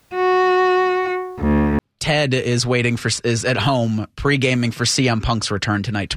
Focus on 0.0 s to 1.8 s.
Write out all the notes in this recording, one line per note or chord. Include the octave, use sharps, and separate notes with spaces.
F#4
D2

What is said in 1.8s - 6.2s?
Ted is waiting for is at home pre gaming for CM Punk's return tonight to